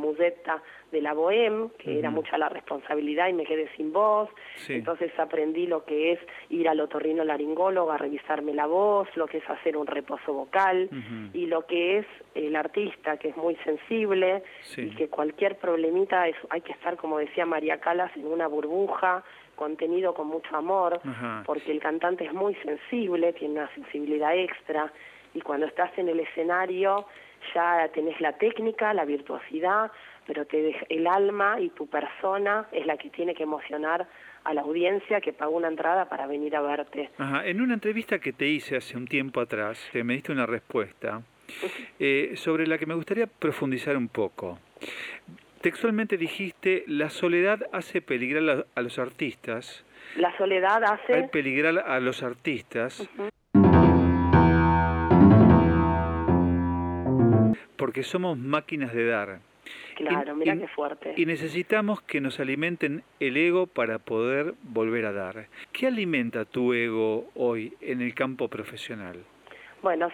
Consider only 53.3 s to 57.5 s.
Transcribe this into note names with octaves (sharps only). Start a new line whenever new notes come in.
G2
F2
E2
F2
E2
F2
G2
A2
F2
E2
F2
C3
A#2
A2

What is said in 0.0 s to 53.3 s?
musetta de la Bohème, que era mucha la responsabilidad y me quedé sin voz. Entonces aprendí lo que es ir al otorrino laringólogo a revisarme la voz, lo que es hacer un reposo vocal y lo que es el artista, que es muy sensible y que cualquier problemita es, hay que estar, como decía María Calas, en una burbuja contenido con mucho amor, porque el cantante es muy sensible, tiene una sensibilidad extra y cuando estás en el escenario ya tenés la técnica, la virtuosidad, pero te el alma y tu persona es la que tiene que emocionar a la audiencia que pagó una entrada para venir a verte. Ajá. En una entrevista que te hice hace un tiempo atrás, me diste una respuesta eh, sobre la que me gustaría profundizar un poco. Textualmente dijiste, la soledad hace peligrar a los artistas la soledad hace... Hay peligrar a los artistas